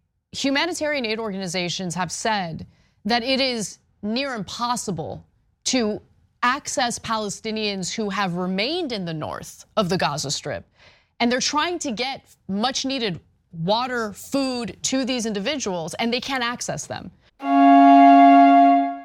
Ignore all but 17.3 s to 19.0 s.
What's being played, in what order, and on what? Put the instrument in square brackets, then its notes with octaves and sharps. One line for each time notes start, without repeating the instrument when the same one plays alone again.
[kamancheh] C#4 F5